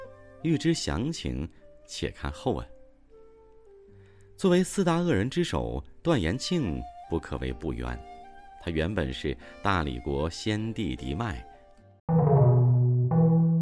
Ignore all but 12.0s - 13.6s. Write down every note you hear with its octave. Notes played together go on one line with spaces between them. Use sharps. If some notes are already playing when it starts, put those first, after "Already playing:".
E3
D3
C#3
B2
E3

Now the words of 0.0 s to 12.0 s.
欲知详情，且看后文。作为四大恶人之首，段延庆不可谓不冤。他原本是大理国先帝嫡脉，